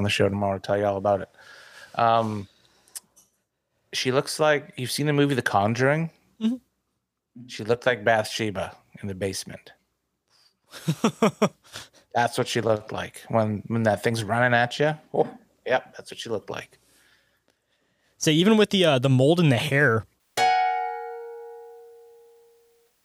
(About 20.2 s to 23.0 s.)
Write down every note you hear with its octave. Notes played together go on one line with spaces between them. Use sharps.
A#4 F#5 G#5